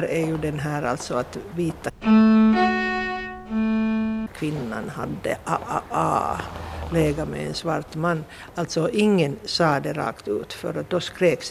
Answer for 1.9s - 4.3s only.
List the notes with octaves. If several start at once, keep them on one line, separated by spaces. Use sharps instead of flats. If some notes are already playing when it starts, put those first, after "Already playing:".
A3
F#4
A3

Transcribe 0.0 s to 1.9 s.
är ju den här alltså att vita